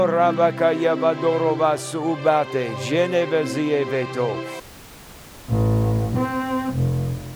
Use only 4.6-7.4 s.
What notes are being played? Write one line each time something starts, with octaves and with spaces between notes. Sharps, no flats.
A1
C4
F1